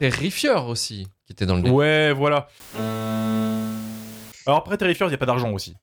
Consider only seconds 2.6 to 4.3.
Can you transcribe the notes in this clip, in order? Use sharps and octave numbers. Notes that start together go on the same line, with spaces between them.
A2 A3